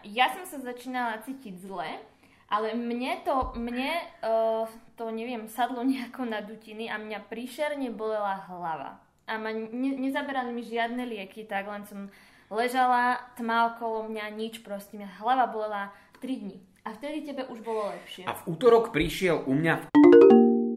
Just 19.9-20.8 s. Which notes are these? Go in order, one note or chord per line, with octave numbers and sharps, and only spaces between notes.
D4
F4
A#4
G4
A#3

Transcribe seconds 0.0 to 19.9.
ja som sa začínala cítiť zle, ale mne to, mne uh, to, neviem, sadlo nejako na dutiny a mňa príšerne bolela hlava. A ma ne, nezaberali mi žiadne lieky, tak len som ležala, tma okolo mňa, nič proste. Mňa hlava bolela 3 dní. A vtedy tebe už bolo lepšie. A v útorok prišiel u mňa,